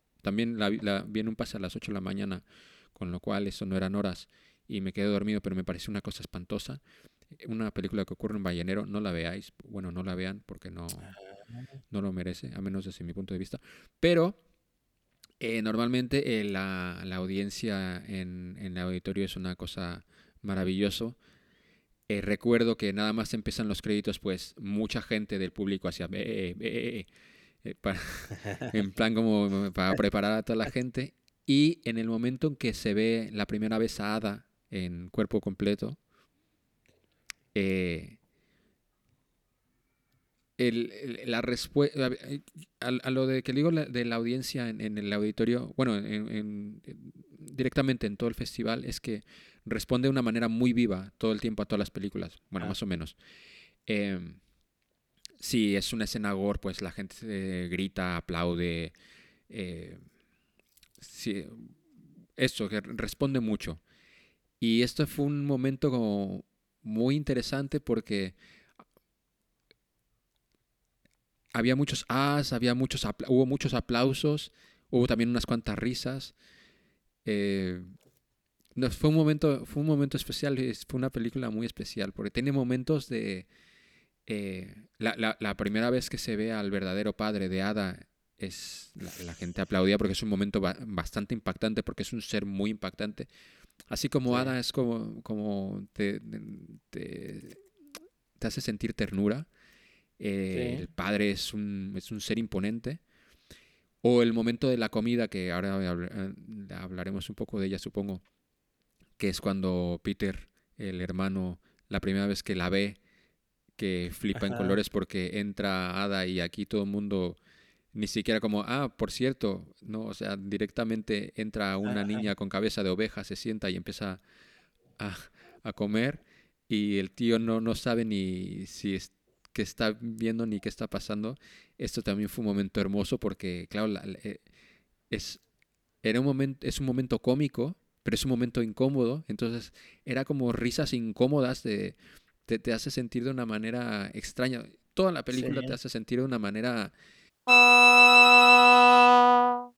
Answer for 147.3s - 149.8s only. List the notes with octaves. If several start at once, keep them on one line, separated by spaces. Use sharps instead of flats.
B3 E6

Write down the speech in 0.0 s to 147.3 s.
también la, la vi un pase a las 8 de la mañana, con lo cual eso no eran horas y me quedé dormido, pero me pareció una cosa espantosa. Eh, Una película que ocurre en Ballenero, no la veáis, bueno, no la vean porque no, no lo merece, a menos desde mi punto de vista. Pero eh, normalmente eh, la, la audiencia en, en el auditorio es una cosa maravilloso. Eh, recuerdo que nada más empiezan los créditos, pues mucha gente del público hacía "Ve, ve, ve", eh, para- en plan como para preparar a toda la gente. Y en el momento en que se ve la primera vez a Ada en cuerpo completo, eh, el- el- la respuesta a, a lo de que digo la- de la audiencia en, en el auditorio, bueno, en- en- en- directamente en todo el festival, es que responde de una manera muy viva todo el tiempo a todas las películas, bueno, Ah. más o menos. Em, si es una escena gore, pues la gente eh, grita, aplaude, eh, sí, eso, que responde mucho. Y esto fue un momento muy interesante porque había muchos as, había muchos hubo muchos aplausos, hubo también unas cuantas risas. Eh, fue un momento, fue un momento especial, es- fue una película muy especial porque tiene momentos de eh, la, primera vez que se ve al verdadero padre de Ada es la, gente aplaudía porque es un momento ba- bastante impactante porque es un ser muy impactante. Así como Sí. Ada es como, como te, te, te hace sentir ternura. eh, Sí. El padre es un, es un ser imponente. O el momento de la comida, que ahora eh, hablaremos un poco de ella, supongo, que es cuando Peter, el hermano, la primera vez que la ve, que flipa en colores porque entra Ada y aquí todo el mundo ni siquiera como, ah, por cierto, no, o sea, directamente entra una niña con cabeza de oveja, se sienta y empieza a, a comer y el tío no, no sabe ni si es que está viendo ni qué está pasando. Esto también fue un momento hermoso porque, claro, la- la- eh, es, era un momento, es un momento cómico, pero es un momento incómodo. Entonces, era como risas incómodas de, te, te hace sentir de una manera extraña. Toda la película Sí. te hace sentir de una manera